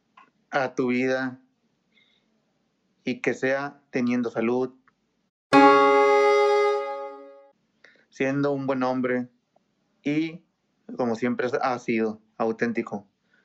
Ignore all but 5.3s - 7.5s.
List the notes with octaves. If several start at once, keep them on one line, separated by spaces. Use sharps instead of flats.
C#4 G#4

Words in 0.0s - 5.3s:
a tu vida y que sea teniendo salud,